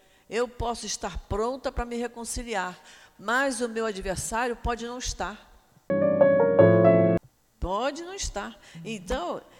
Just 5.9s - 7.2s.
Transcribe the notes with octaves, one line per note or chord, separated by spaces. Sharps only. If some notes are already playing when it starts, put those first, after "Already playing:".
Already playing: G2 E3 G3 C#5
D5
C#5
A#4
A2 F3 C#5
E5